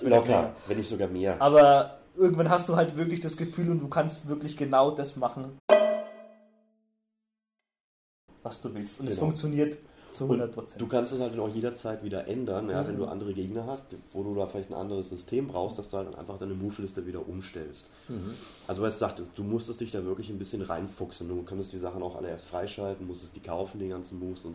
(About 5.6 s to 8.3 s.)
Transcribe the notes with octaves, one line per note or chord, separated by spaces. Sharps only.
A3 D#5 E5